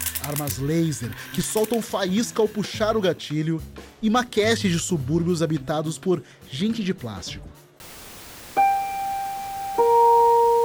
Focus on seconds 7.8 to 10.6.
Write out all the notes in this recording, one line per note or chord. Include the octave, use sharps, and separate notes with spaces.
G5
A#4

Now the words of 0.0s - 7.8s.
armas laser que soltam faísca ao puxar o gatilho e maquetes de subúrbios habitados por gente de plástico.